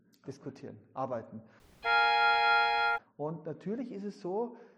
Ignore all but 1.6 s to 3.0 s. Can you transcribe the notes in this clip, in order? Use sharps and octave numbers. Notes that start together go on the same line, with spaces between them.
A#4 F5 G#5